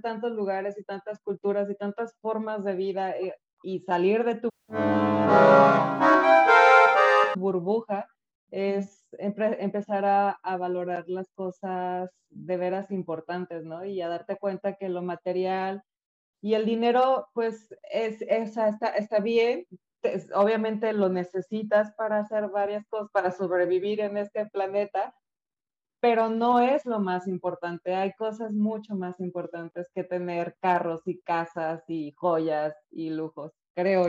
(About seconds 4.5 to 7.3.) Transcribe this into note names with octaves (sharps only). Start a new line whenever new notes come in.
G#2 D3 A3
C#3 E3 G3 G#3 C#4
C#4 D#4 E4 F#4
E4 G5
A4 A#4 C5 F5 G5
G#4 C5 D5 A#5